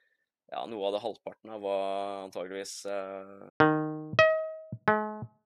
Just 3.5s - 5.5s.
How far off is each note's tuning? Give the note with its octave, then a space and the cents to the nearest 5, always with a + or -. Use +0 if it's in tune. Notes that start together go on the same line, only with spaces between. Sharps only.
D#3 -15
D#5 +30
G#3 +45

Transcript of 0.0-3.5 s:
ja, noe av det halvparten av hva antageligvis eh,